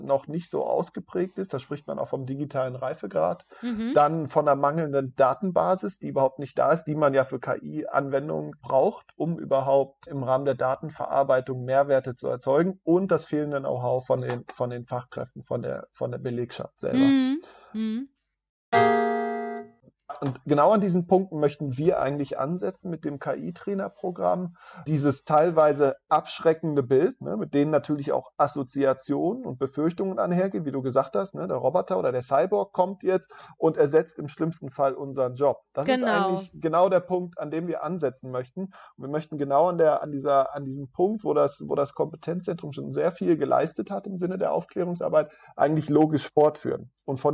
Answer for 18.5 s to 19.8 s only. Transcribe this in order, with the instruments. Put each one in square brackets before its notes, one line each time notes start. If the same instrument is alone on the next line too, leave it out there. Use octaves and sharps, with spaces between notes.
[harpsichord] A#3 G4 G#4 C6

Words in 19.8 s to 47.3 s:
Und genau an diesen Punkten möchten wir eigentlich ansetzen mit dem KI-Trainerprogramm. Dieses teilweise abschreckende Bild, ne, mit denen natürlich auch Assoziationen und Befürchtungen anhergehen, wie du gesagt hast, ne, der Roboter oder der Cyborg kommt jetzt und ersetzt im schlimmsten Fall unseren Job. Das genau. ist eigentlich genau der Punkt, an dem wir ansetzen möchten. Und wir möchten genau an der, an dieser, an diesem Punkt, wo das, wo das Kompetenzzentrum schon sehr viel geleistet hat im Sinne der Aufklärungsarbeit, eigentlich logisch fortführen und von